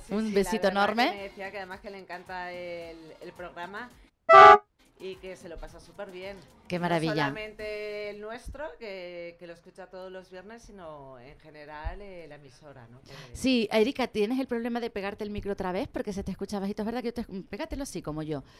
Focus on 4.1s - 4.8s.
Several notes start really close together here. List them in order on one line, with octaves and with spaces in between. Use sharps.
E5 G4 F#5 G#4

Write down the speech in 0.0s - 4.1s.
Un besito enorme. que Me decía que además que le encanta el, el programa